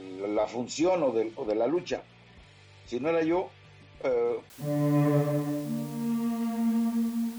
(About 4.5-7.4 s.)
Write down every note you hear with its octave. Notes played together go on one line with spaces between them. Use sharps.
D3
A#3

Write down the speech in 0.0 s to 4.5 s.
la función o, de la lucha, sino era yo eh,